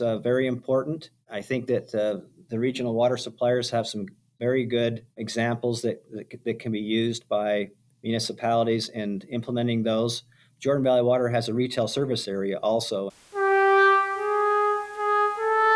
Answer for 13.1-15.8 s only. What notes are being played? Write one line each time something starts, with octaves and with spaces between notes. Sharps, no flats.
G4
G#4
G#4
A4